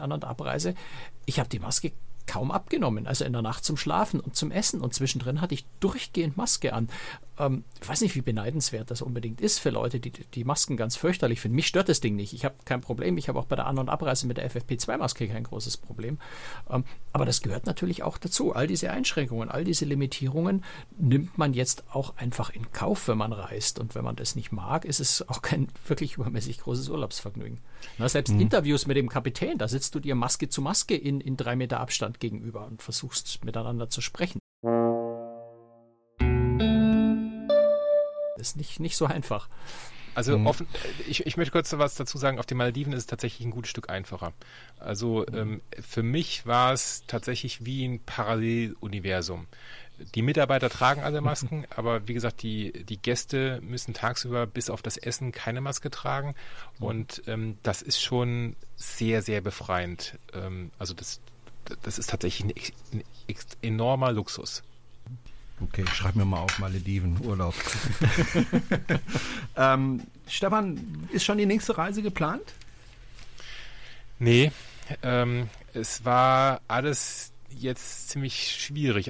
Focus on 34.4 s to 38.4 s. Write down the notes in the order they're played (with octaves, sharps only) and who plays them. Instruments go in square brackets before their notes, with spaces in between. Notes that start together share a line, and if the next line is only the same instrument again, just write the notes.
[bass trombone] A#2
[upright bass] D2 [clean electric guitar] B2
[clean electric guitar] A3
[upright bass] C#4
[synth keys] D5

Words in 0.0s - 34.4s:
An- und Abreise, ich habe die Maske kaum abgenommen. Also in der Nacht zum Schlafen und zum Essen. Und zwischendrin hatte ich durchgehend Maske an. Ähm, ich weiß nicht, wie beneidenswert das unbedingt ist für Leute, die die Masken ganz fürchterlich finden. Mich stört das Ding nicht. Ich habe kein Problem. Ich habe auch bei der An- und Abreise mit der FFP2-Maske kein großes Problem. Ähm, aber das gehört natürlich auch dazu. All diese Einschränkungen, all diese Limitierungen nimmt man jetzt auch einfach in Kauf, wenn man reist. Und wenn man das nicht mag, ist es auch kein wirklich übermäßig großes Urlaubsvergnügen. Na, selbst mhm. Interviews mit dem Kapitän, da sitzt du dir Maske zu Maske in, in drei Meter Abstand gegenüber und versuchst miteinander zu sprechen.